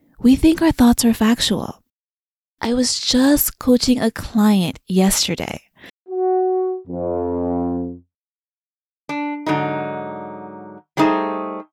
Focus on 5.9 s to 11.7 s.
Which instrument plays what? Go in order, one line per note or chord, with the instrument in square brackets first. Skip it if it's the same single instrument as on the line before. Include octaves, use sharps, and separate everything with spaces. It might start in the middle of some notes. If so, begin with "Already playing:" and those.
[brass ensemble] F#4
F2
[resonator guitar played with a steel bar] D4
G#2 D3 F#3 D#4
F#3 G3 A3 D#4 G#4 C5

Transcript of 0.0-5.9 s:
We think our thoughts are factual. I was just coaching a client yesterday